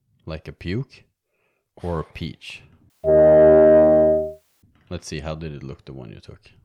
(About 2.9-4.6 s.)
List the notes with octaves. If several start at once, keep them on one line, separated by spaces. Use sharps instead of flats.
D#2 G4 D#5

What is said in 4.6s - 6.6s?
Let's see, how did it look the one you took?